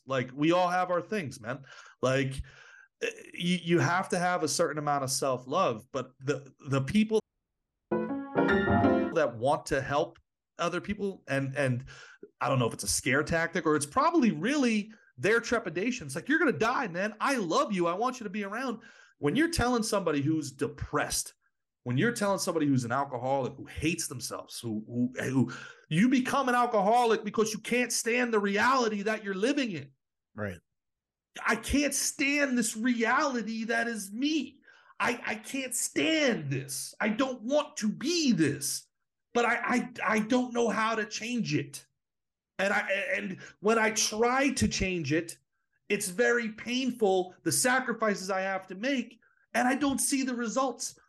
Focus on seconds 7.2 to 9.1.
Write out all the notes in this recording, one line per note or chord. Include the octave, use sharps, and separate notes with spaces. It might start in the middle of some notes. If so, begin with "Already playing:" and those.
F3 A3 B4
C#4
E3 G3 C#4 A#4 B4
D2 G3 F6 A6 A#6
A#1 E2 G2
G3 A3 C4 E4 F4